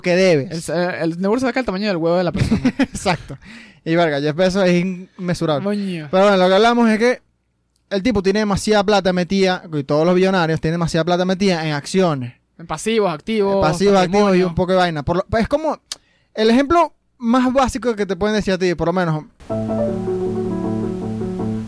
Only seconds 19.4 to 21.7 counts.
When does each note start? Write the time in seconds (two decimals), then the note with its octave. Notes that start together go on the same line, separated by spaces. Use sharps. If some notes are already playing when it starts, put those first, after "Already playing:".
19.50 A2 E5
19.68 A2 E5
19.78 D5
19.88 F#3
20.07 F#3 F#4
20.21 F#4
20.26 A2
20.35 F#4
20.45 F#3
20.50 E4
20.64 A2
20.83 F#3
21.01 A2
21.21 F#3
21.39 A2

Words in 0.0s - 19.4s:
que debes. El, el negocio saca el tamaño del huevo de la persona. Exacto. Y verga, Jeff Bezos es inmesurable. Coño. Pero bueno, lo que hablamos es que el tipo tiene demasiada plata metida, y todos los billonarios tienen demasiada plata metida en acciones, En pasivos, activos. pasivos, activos y un poco de vaina. Por lo- es como el ejemplo más básico que te pueden decir a ti, por lo menos,